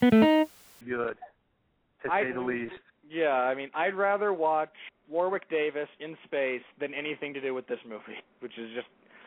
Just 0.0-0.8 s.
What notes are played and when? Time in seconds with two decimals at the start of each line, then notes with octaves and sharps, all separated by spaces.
0.02 B3
0.12 A3
0.22 D#4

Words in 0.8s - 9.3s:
good, to I'd, say the least. Yeah, I mean, I'd rather watch Warwick Davis in space than anything to do with this movie, which is just